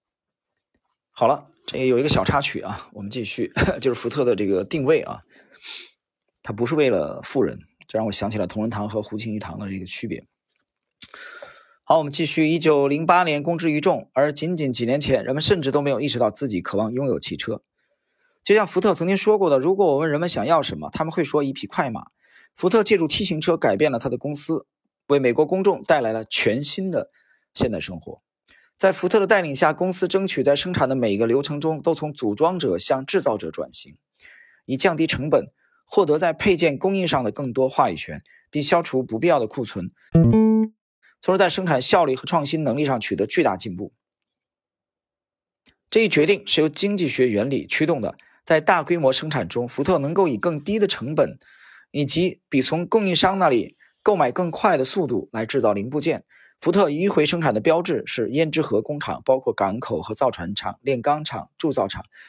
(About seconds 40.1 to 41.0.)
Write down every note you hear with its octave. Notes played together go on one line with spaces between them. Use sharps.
E3
A#2
A3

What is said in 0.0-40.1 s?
好了。这有一个小插曲啊，我们继续， 就是福特的这个定位啊，它不是为了富人，这让我想起了同仁堂和胡庆余堂的这个区别。好，我们继续。一九零八年公之于众，而仅仅几年前，人们甚至都没有意识到自己渴望拥有汽车。就像福特曾经说过的：“如果我问人们想要什么，他们会说一匹快马。” 福特借助 T 型车改变了他的公司，为美国公众带来了全新的现代生活。在福特的带领下，公司争取在生产的每一个流程中都从组装者向制造者转型，以降低成本获得在配件供应上的更多话语权，并消除不必要的库存，